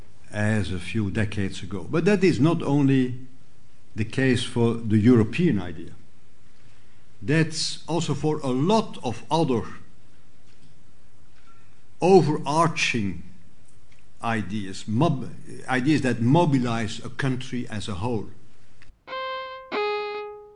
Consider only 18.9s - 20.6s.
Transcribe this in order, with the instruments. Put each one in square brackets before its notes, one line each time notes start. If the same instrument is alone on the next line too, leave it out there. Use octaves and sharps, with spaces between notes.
[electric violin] C5
G#4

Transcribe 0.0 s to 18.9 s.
as a few decades ago. But that is not only the case for the European idea. That's also for a lot of other overarching ideas, mob, ideas that mobilize a country as a whole.